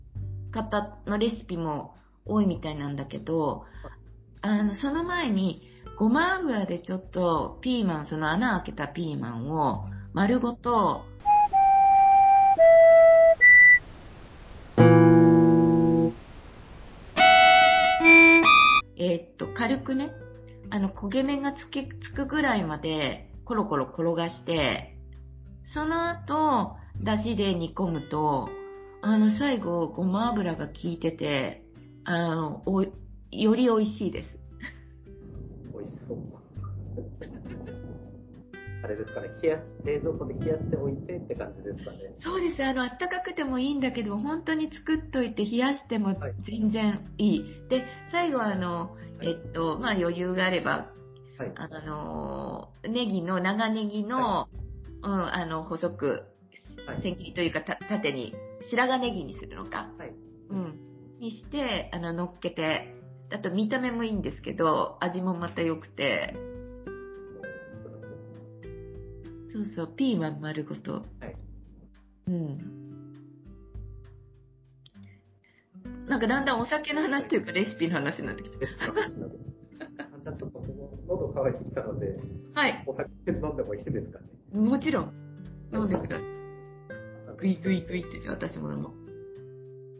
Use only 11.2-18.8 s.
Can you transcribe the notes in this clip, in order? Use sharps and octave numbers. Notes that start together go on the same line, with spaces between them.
G#5
G5
E5
B6
A#2 E3
E5 F#5
E4 D7
D6 D#6